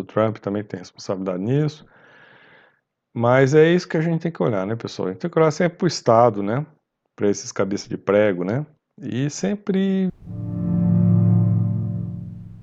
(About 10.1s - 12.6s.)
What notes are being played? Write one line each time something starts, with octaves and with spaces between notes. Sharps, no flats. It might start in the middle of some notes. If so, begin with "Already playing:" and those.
F1 A2 D3 F3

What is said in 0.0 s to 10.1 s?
Trump também tem responsabilidade nisso. Mas é isso que a gente tem que olhar, né, pessoal? A gente tem que olhar sempre para o Estado, né? Para esses cabeças de prego, né? E sempre